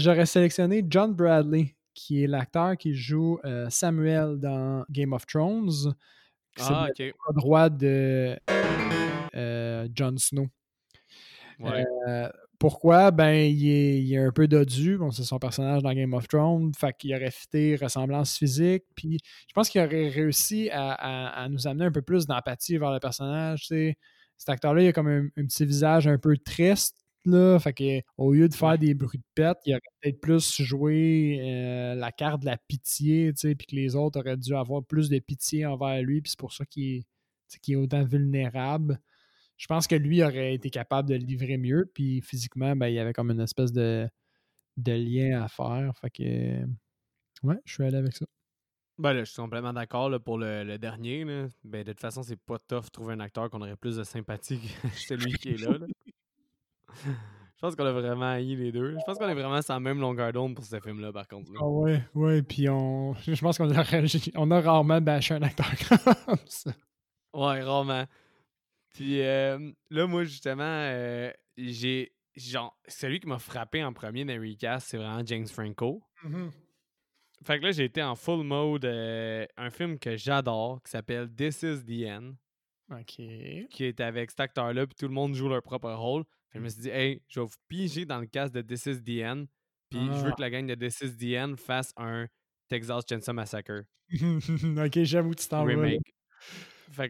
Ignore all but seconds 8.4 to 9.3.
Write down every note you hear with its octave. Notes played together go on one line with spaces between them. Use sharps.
G3 F4 A#4 C5 C#5 D#5
B1 D#3 E3 G#3
G#2 A3 C7 D7
E3 G#3
D3